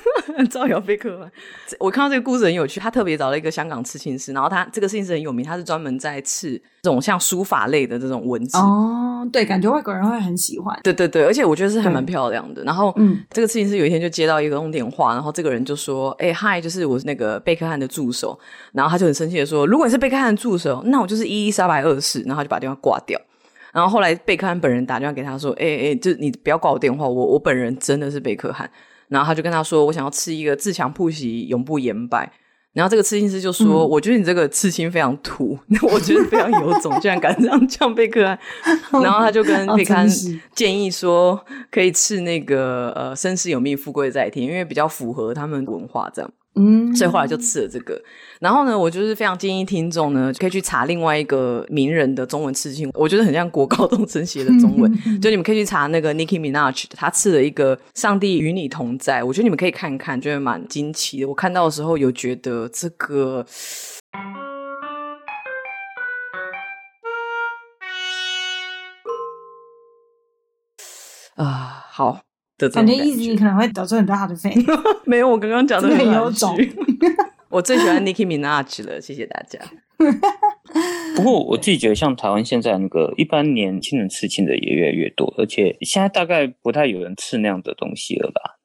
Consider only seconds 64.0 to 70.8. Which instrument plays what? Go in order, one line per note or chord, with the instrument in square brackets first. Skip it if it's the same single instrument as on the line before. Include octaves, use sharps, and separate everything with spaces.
[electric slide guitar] G3
C#4
D4
G#5
C5
G5
B4
F#3
G5
[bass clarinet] A#4
[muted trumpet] F#4
[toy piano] G#4 A#4 C6